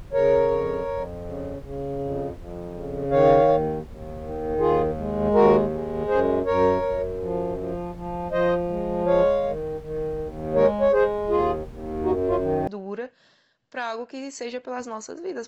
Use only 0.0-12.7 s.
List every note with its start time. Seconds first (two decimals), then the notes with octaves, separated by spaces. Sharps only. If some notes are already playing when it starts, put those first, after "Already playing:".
0.13 C#3 A#4 C#5
0.51 F2
0.88 F2
1.25 C#3
1.62 C#3
1.99 F2
2.37 F2
2.74 C#3
3.10 D#3 C#5 F5
3.48 D#2
3.85 D#2
4.22 D#3
4.59 D#2 F4 G#4
4.98 G#3
5.34 D#2 F#4 A#4
5.71 G#3
6.08 F#2 G#4 C5
6.46 F#2 A#4 C#5
6.82 F#2
7.20 F3
7.58 F3
7.95 F3
8.31 F3 C5 D#5
8.69 G#3
9.06 G#3 C#5 F5
9.43 D#3
9.81 D#3
10.18 D#2
10.55 G#3 A#4 C#5
10.81 C#5
10.92 G#3 G#4 C5
11.29 D#2 F4 G#4
11.67 D#2
12.03 F#2 D#4 F#4
12.28 C#4 F4
12.41 D#3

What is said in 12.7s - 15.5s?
dura, para algo que seja pelas nossas vidas.